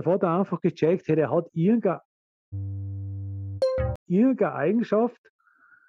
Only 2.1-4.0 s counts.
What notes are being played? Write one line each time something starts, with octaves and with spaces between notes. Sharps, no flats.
G2
C5
D2 G2 A#2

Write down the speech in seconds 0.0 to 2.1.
Vater einfach gecheckt, hey, der hat irgendeine,